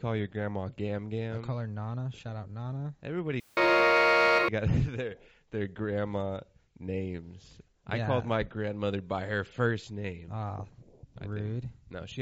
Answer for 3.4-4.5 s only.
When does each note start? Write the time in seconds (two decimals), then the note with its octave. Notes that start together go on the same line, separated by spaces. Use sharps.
3.57 F4 A#4 C#5 D#5